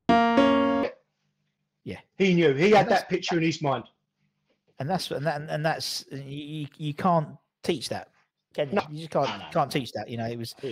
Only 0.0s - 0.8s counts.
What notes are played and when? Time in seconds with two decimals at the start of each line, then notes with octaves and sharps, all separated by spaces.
0.09 A#3
0.37 C#4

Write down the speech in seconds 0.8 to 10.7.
it. Yeah. He knew. He had that picture in his mind. and that's and that and that's you- you can't teach that can you? No. you just can't No, no. can't teach that you know it was